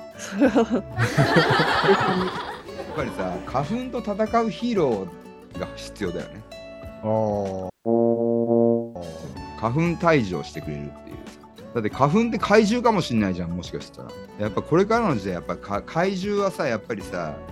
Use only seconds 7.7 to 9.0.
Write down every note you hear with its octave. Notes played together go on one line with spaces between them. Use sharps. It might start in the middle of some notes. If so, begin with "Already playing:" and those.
A#2
A#2
A#2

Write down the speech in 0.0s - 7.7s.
それは。やっぱりさ花粉と戦うヒーローが必要だよねあ